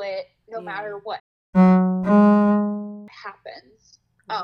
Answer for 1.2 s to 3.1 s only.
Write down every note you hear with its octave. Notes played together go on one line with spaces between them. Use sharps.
F#3
G#3